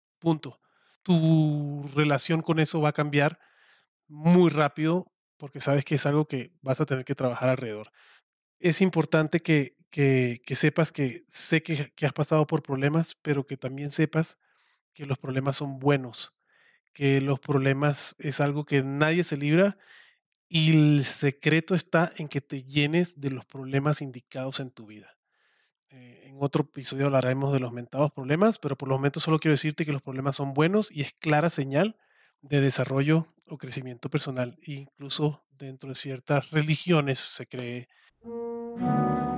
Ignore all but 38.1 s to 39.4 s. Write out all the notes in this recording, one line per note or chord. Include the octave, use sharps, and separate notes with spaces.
A#3
D2 D#3 F#3 B3